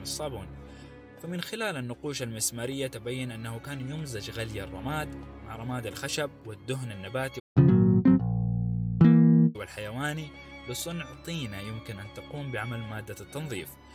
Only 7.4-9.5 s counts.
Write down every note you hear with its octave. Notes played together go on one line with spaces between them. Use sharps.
E1 C#3 F3
G#1 A#2 F#3
G#1 F#3 C4
A#1
E3 A#3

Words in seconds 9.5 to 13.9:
والحيواني لصنع طينة يمكن أن تقوم بعمل مادة التنظيف